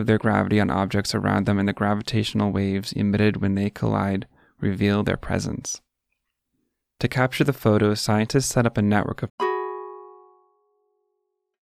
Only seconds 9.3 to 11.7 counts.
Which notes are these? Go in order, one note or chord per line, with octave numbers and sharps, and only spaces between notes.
F#4 G#4 B5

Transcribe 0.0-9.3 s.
of their gravity on objects around them and the gravitational waves emitted when they collide reveal their presence. To capture the photos, scientists set up a network of